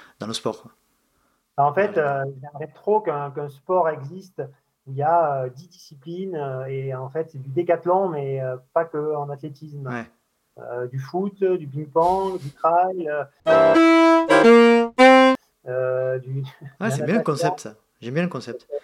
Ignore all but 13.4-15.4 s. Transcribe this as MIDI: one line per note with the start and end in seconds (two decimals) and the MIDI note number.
13.47 13.72 43
13.47 13.72 52
13.47 13.72 58
13.47 13.72 72
13.47 13.72 76
13.75 14.21 64
14.29 14.40 51
14.29 14.40 64
14.29 14.40 65
14.29 14.40 67
14.29 14.40 72
14.29 14.40 73
14.43 14.81 58
14.99 15.31 60